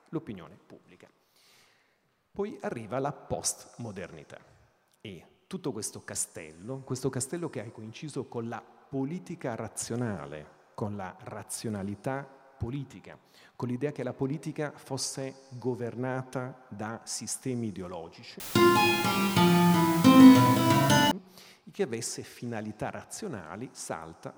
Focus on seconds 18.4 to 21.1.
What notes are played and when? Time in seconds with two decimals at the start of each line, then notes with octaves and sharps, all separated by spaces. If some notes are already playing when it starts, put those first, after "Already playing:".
18.55 F4
18.75 G#5
19.04 G3
19.36 F3
19.74 E3
20.04 C4
20.20 B3
20.35 B2
20.56 E4
20.70 C#3
20.90 D4